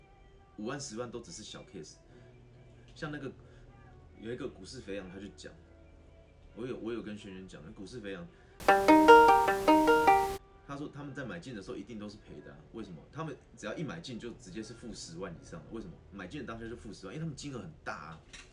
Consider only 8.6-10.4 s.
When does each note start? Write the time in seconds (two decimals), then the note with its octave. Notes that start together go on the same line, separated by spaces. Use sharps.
8.68 G3
8.88 D#4
9.08 A#4
9.28 G4
9.48 G3
9.68 D#4
9.87 A#4
10.07 G4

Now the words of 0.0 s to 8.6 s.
五万十万都只是小 case，像那个有一个股市肥羊，他就讲，我有我有跟轩轩讲，股市肥羊，